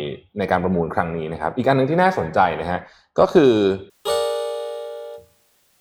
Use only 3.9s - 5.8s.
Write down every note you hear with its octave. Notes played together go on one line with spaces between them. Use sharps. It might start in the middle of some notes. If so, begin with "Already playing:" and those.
G#4 A#4 D5 F#5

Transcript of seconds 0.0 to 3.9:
ในการประมูลครั้งนี้นะครับ อีกอันหนึ่งที่น่าสนใจนะฮะก็คือ